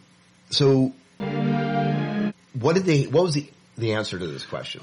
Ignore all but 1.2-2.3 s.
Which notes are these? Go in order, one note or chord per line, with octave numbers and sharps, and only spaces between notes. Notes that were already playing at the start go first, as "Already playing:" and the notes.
Already playing: D3 G3 A#3 F5
G5
D3 F3 G#3 G#5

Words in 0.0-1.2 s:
so